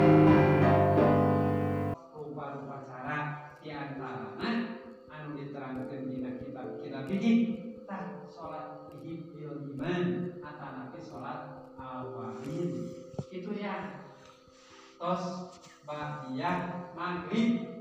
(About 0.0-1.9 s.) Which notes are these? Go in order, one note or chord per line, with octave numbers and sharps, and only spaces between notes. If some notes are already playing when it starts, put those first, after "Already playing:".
Already playing: G#1 G#2 D#3 G3 F5
G1 F2 D3 G3
G2 D3 F3 D#5
G2 D3 G#3 B3 D5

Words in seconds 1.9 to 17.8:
rupa-rupa cara di antaranya anu diterangkan dina kitab kitab ini tah sholat hibbil iman. Atau nanti sholat awalin itu ya. Tos bahia maghrib.